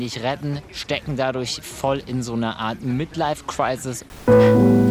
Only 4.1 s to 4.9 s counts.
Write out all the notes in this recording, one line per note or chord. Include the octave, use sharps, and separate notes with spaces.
A2 B4
G3 B3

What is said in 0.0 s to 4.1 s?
nicht retten, stecken dadurch voll in so einer Art Midlife-Crisis